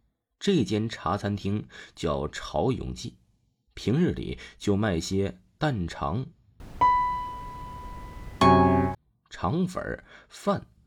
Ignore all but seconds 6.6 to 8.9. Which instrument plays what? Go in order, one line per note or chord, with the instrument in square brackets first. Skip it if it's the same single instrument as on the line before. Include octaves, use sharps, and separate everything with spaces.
[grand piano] B5
[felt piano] F#2 C3 [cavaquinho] G#5 C#6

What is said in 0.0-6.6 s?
这间茶餐厅叫潮永记，平日里就卖些蛋肠、